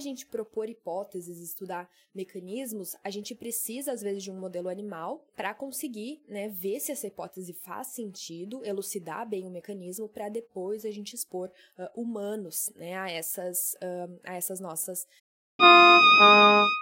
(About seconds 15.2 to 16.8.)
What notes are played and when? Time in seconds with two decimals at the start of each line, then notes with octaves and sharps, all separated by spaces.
15.62 F4 D#6
16.20 G#3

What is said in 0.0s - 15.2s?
gente propor hipóteses, estudar mecanismos, a gente precisa às vezes de um modelo animal para conseguir né, ver se essa hipótese faz sentido, elucidar bem o mecanismo para depois a gente expor uh, humanos né, a, essas, uh, a essas nossas